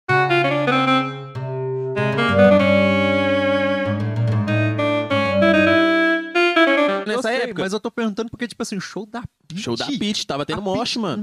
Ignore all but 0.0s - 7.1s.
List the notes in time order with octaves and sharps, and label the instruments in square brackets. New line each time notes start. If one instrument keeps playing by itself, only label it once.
[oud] C#3 [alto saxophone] F#4
[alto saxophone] F4
C#4
D4
B3
C4
C4
[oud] C3
[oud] C3 [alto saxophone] G#3
[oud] C#3
[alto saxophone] A#3
[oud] G2
[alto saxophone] B3
[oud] F#2
[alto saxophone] D4
[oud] G2 [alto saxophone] C#4
[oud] G#2
A2
A#2
A2
G#2
[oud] A2 [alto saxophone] D#4
[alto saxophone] D4
[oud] G#2 [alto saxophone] C#4
[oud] G2
[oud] F#2 [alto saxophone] E4
[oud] G2 [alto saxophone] D#4
[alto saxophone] E4
F4
E4
C#4
D4
G3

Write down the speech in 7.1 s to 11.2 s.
nessa sei, época? Mas eu tô perguntando porque, tipo assim, show da Pit. Show da Pitty, tava tendo Pitty, mano.